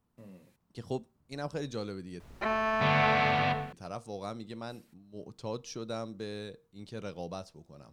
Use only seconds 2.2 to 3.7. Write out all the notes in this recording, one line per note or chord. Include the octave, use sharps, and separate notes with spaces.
A3
D3 B3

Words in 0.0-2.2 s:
که خب اینم خیلی جالبه دیگه.